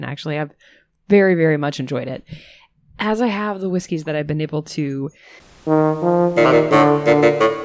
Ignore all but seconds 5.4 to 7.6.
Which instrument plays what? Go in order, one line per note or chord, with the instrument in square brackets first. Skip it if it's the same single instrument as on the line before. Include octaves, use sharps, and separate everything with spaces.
[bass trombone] D#3
F3
[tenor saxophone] A#2 [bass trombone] D#3
[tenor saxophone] C3
A#2
[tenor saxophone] A2 [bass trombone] D3
[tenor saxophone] A#2 [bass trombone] D3
[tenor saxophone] A#2
A2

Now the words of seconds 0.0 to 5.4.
Actually, I've very very much enjoyed it. As I have the whiskeys that I've been able to